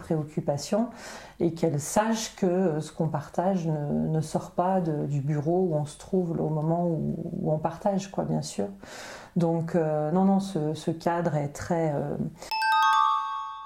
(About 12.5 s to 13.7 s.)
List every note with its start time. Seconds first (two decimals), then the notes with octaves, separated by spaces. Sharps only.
12.51 A5
12.62 G6
12.72 D#6
12.83 C#6
12.93 D6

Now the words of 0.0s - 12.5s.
préoccupations et qu'elle sache que euh, ce qu'on partage ne, sort pas du bureau où on se trouve au moment où, on partage, quoi, bien sûr. Donc, euh, non, non, ce, cadre est très, euh,